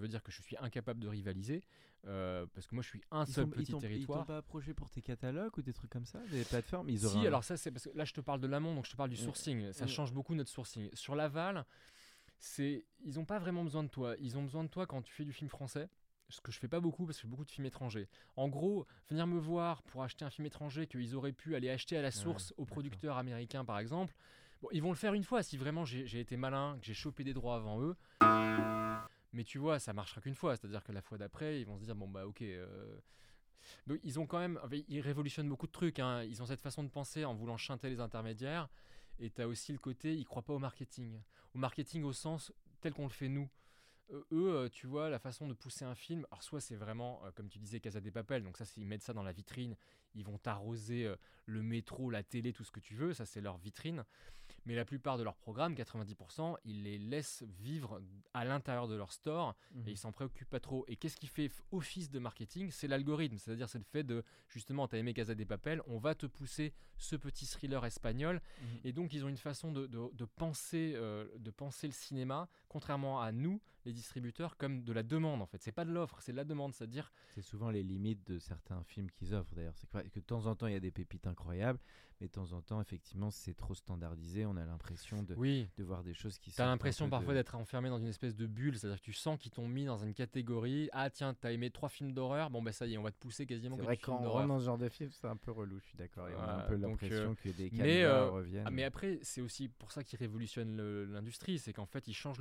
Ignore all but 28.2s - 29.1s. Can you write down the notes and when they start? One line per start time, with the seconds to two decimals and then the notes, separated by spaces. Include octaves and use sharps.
28.21 A2 D#6
28.58 A2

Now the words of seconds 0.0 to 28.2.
veut dire que je suis incapable de rivaliser euh, parce que moi je suis un seul petit territoire. Ils t'ont pas approché pour tes catalogues ou des trucs comme ça, des plateformes? Ils Si, alors ça c'est parce que là je te parle de l'amont, donc je te parle du sourcing. Ça change beaucoup notre sourcing. Sur l'aval, c'est ils n'ont pas vraiment besoin de toi. Ils ont besoin de toi quand tu fais du film français ce que je fais pas beaucoup parce que je fais beaucoup de films étrangers. En gros, venir me voir pour acheter un film étranger qu'ils auraient pu aller acheter à la source aux producteurs américains par exemple, bon, ils vont le faire une fois si vraiment j'ai été malin, que j'ai chopé des droits avant eux.